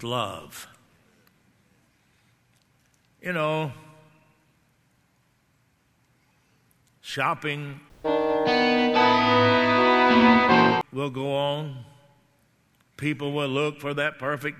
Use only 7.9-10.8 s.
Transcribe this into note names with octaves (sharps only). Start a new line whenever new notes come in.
D#3 D4
B3 F#5
B3 D#4 E4 B4 A5
F#4
E2 A#3
A#2 E3 F#4 A4 A#4 C5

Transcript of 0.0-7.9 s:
love. You know, shopping